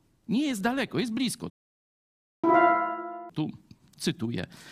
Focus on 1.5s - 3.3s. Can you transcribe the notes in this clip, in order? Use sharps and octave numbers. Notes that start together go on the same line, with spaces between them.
E4
F4
F5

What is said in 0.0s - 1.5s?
Nie jest daleko, jest blisko.